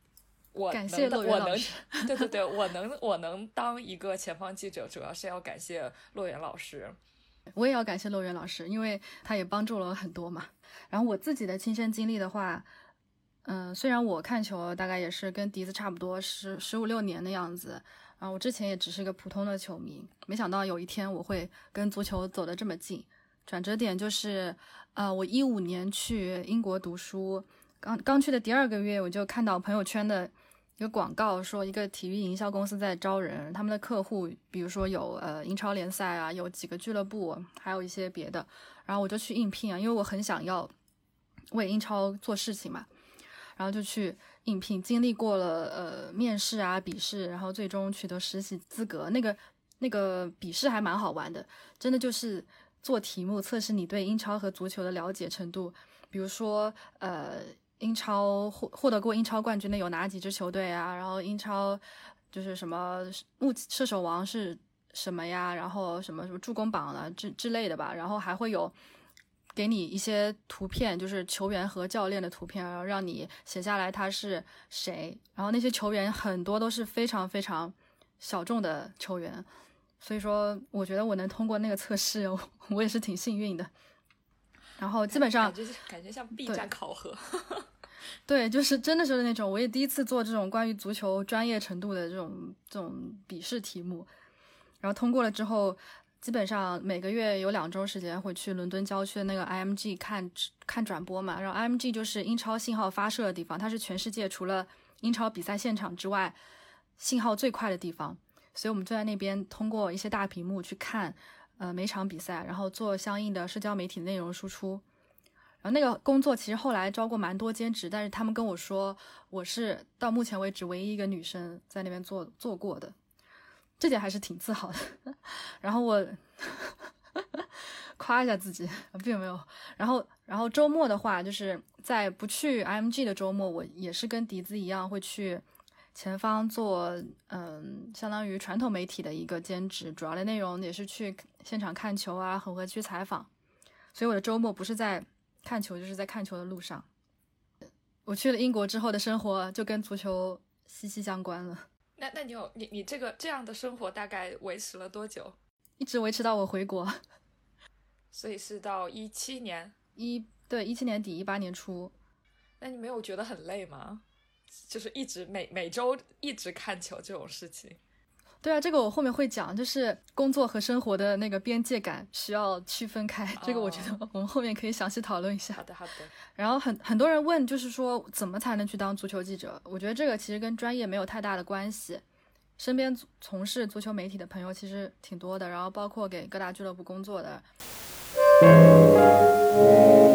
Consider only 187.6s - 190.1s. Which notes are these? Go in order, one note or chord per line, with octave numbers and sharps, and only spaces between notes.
C5 D5
G2 E3 G#3 C5 C#5
G#4 F5
A2 C#3 G#3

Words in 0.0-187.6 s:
我感谢 我能，对对对，我能我能当一个前方记者，主要是要感谢洛源老师。我也要感谢洛源老师，因为他也帮助了很多嘛。然后我自己的亲身经历的话，嗯，虽然我看球大概也是跟笛子差不多，十十五六年的样子。啊我之前也只是个普通的球迷，没想到有一天我会跟足球走得这么近。转折点就是，呃，我一五年去英国读书。刚刚去的第二个月，我就看到朋友圈的一个广告，说一个体育营销公司在招人，他们的客户比如说有呃英超联赛啊，有几个俱乐部，还有一些别的，然后我就去应聘啊，因为我很想要为英超做事情嘛，然后就去应聘，经历过了呃面试啊、笔试，然后最终取得实习资格。那个那个笔试还蛮好玩的，真的就是做题目测试你对英超和足球的了解程度，比如说呃。英超获获得过英超冠军的有哪几支球队啊？然后英超就是什么目射手王是什么呀？然后什么什么助攻榜啊之之类的吧。然后还会有给你一些图片，就是球员和教练的图片，然后让你写下来他是谁。然后那些球员很多都是非常非常小众的球员，所以说我觉得我能通过那个测试，我也是挺幸运的。然后基本上感觉感觉像 B 站考核。对，就是真的是那种，我也第一次做这种关于足球专业程度的这种这种笔试题目，然后通过了之后，基本上每个月有两周时间会去伦敦郊区的那个 IMG 看 看转播嘛，然后 IMG 就是英超信号发射的地方，它是全世界除了 英超比赛现场之外信号最快的地方，所以我们就在那边通过一些大屏幕去看，呃，每场比赛，然后做相应的社交媒体内容输出。然后那个工作其实后来招过蛮多兼职，但是他们跟我说，我是到目前为止唯一一个女生在那边做做过的，这点还是挺自豪的。然后我。夸一下自己，并没有。然后，然后周末的话，就是在不去 IMG 的周末，我也是跟笛子一样，会去 前方做，嗯，相当于传统媒体的一个兼职，主要的内容也是去现场看球啊，混合区采访。所以我的周末不是在看球，就是在看球的路上。我去了英国之后的生活就跟足球息息相关了。那，那你有你你这个这样的生活大概维持了多久？一直维持到我回国。所以是到一七年一对一七年底一八年初，那你没有觉得很累吗？就是一直每每周一直看球这种事情。对啊，这个我后面会讲，就是工作和生活的那个边界感需要区分开。这个我觉得我们后面可以详细讨论一下。好的，好的。然后很很多人问，就是说怎么才能去当足球记者？我觉得这个其实跟专业没有太大的关系。身边从事足球媒体的朋友其实挺多的，然后包括给各大俱乐部工作的。